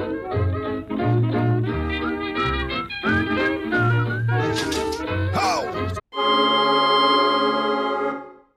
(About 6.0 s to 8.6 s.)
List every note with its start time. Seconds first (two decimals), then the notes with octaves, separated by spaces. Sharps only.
6.16 D2 C#4 G#4 C6